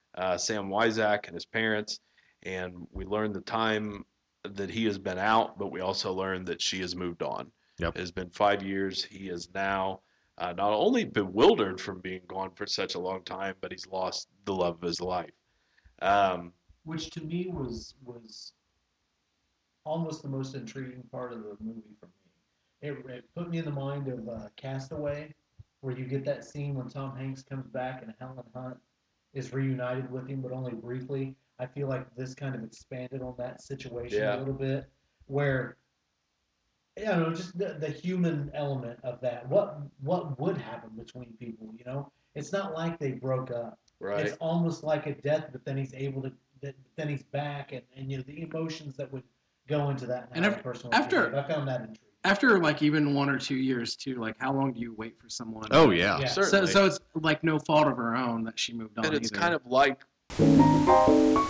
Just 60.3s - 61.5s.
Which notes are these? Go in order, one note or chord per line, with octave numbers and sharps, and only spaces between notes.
D#3 A3 A#3 C#4
G#1 D4 A#5
D4
C5 D#5 G5 G#5 A#5 C6
C4 D#4 A4 D5
C#6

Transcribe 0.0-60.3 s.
uh, Sam Weizak, and his parents. And we learn the time that he has been out, but we also learn that she has moved on. Yep. It has been five years. He is now uh, not only bewildered from being gone for such a long time, but he's lost the love of his life. Um, which to me was was almost the most intriguing part of the movie for me. It, it put me in the mind of uh, Castaway, where you get that scene when Tom Hanks comes back and Helen Hunt is reunited with him, but only briefly. I feel like this kind of expanded on that situation Yeah. a little bit, where I don't know, just the, the human element of that. What what would happen between people? You know, it's not like they broke up right. it's almost like a death, but then he's able to, then he's back, and, and you know the emotions that would go into that. And how af- a person after- behave. I found that intriguing. after like even one or two years too, like how long do you wait for someone? Oh, yeah. Yeah. So, Certainly. so it's like no fault of her own that she moved on. and it's either. kind of like